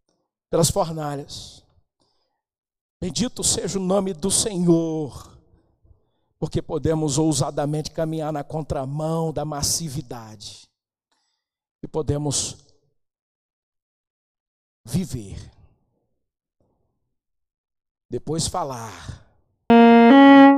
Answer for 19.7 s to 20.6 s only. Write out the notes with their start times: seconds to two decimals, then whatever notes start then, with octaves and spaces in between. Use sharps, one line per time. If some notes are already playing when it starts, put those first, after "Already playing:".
Already playing: A#3
20.10 C#4